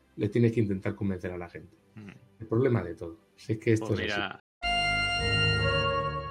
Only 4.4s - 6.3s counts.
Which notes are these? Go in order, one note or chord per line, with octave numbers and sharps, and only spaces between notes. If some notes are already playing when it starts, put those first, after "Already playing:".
G#1 F5 F6
G#1 D2 A#4
C#5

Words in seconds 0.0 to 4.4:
le tienes que intentar convencer a la gente. El problema de todo. Es que esto pues es mira, así.